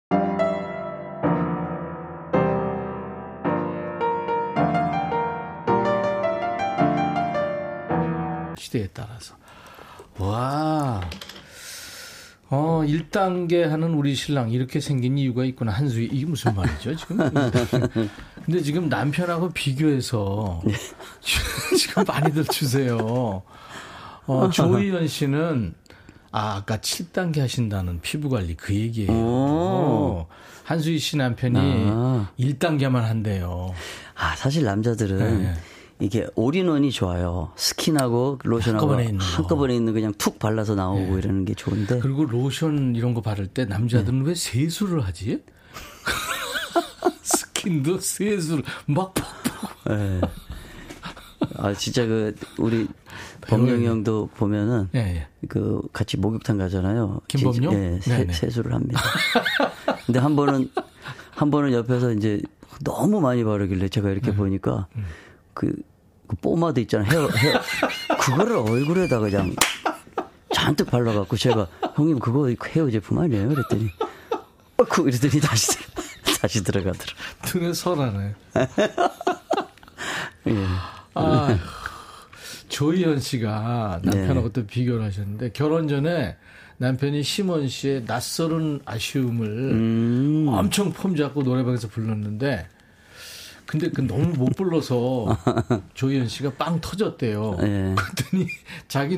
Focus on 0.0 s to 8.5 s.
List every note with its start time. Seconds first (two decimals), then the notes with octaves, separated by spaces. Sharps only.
0.11 G1 F2 D3 G3 F5
0.39 E5
1.23 F1 E2 D3 F3 A#3
2.33 E1 E2 C3 G3 C5
3.45 G1 G2 F3 A#3
4.01 A#4
4.28 A#4
4.56 F1 E2 D3 A3 F5
4.74 F5
4.93 G5
5.12 A#4
5.67 C2 A#2 G3 A#4
5.85 D5
6.04 D5
6.23 E5
6.42 F5
6.59 G5
6.78 F2 D3 A3 F5
6.97 G5
7.16 F5
7.34 D5
7.89 F1 E2 E3 A#3